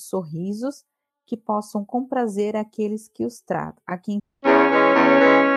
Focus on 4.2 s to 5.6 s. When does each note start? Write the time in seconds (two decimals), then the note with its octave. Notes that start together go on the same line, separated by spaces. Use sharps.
4.44 E2 C#4
4.70 E3 G#3
4.94 E2
5.21 E3 G#3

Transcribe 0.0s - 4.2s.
sorrisos que possam comprazer aqueles que os trato, a quem